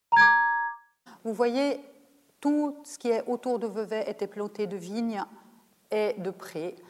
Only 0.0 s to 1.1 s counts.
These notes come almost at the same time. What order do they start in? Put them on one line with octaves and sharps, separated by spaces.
A#5 G#6 D6